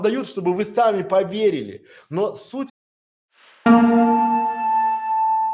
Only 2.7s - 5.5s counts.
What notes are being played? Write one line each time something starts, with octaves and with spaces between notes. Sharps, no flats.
A#3 A5